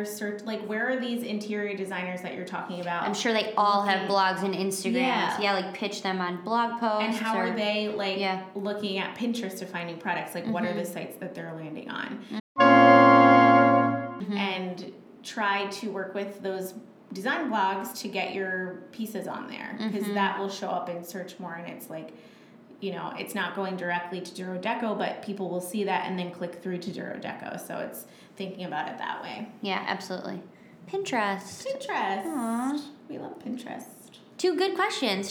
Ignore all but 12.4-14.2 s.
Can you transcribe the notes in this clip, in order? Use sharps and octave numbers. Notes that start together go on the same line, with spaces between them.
A#2 C4 C#4 C#5 F5 C6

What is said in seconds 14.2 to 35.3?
And try to work with those design blogs to get your pieces on there because Mm-hmm. that will show up in search more. And it's like, you know, it's not going directly to Duro Deco, but people will see that and then click through to Duro Deco. So it's thinking about it that way. Yeah, absolutely. Pinterest. Pinterest. Aw. We love Pinterest. Two good questions.